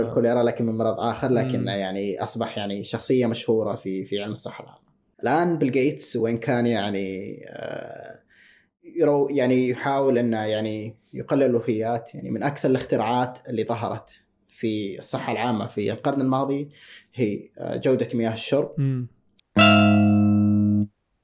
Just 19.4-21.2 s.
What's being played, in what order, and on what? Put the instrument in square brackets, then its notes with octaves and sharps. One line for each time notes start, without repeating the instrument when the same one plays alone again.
[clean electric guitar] G#2 E5 F5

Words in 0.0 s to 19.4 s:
الكوليرا لكن من مرض آخر لكن مم. يعني أصبح يعني شخصية مشهورة في في علم الصحة العامة. الآن بيل جيتس وإن كان يعني آه، يرو يعني يحاول إنه يعني يقلل الوفيات يعني من أكثر الاختراعات اللي ظهرت في الصحة العامة في القرن الماضي هي آه، جودة مياه الشرب مم.